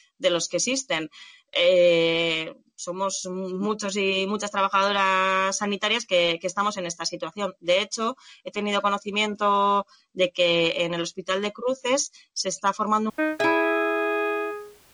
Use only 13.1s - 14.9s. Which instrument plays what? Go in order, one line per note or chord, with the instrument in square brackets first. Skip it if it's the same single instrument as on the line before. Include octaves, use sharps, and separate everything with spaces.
[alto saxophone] D#4
[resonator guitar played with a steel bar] E4 E5 [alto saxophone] G#4